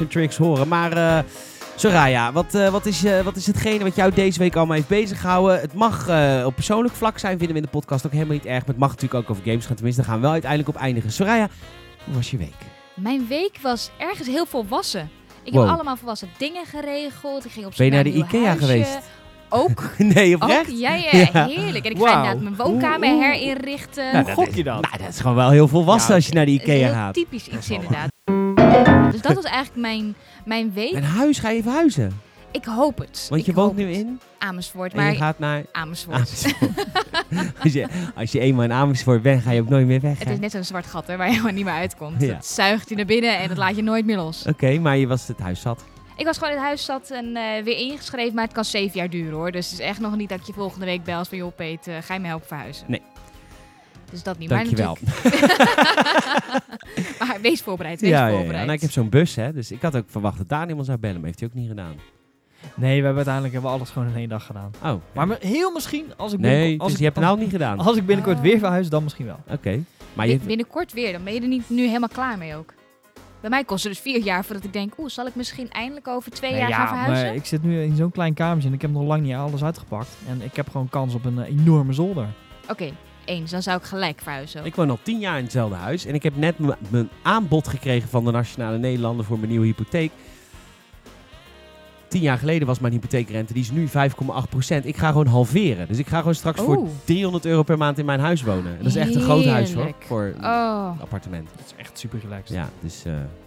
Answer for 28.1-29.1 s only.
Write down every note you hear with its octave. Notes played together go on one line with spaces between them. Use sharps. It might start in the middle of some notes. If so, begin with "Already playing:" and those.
G3
B1 A#2 D3 A3 A#3
A#3 B3 C5 F5 F#5
G1 C#3 D#4 A6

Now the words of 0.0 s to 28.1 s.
en tricks horen. Maar Soraya, wat, wat, is, wat is hetgene wat jou deze week allemaal heeft beziggehouden? Het mag op persoonlijk vlak zijn, vinden we in de podcast ook helemaal niet erg. Maar het mag natuurlijk ook over games gaan. Tenminste, daar gaan we wel uiteindelijk op eindigen. Soraya, hoe was je week? Mijn week was ergens heel volwassen. Ik wow. heb allemaal volwassen dingen geregeld. Ik ging op Ben je naar de Ikea huisje. geweest? Ook. nee, oprecht? Ook, ja, ja, ja, heerlijk. En ik wow. ga inderdaad mijn woonkamer oeh, oeh. herinrichten. Nou, Hoe gok je dan? Nou, dat is gewoon wel heel volwassen ja, als je naar de Ikea heel gaat. typisch iets inderdaad.